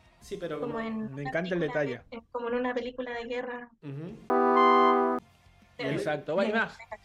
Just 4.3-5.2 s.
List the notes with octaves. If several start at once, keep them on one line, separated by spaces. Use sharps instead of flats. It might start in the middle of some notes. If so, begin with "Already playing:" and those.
Already playing: B3 E4 G4
C6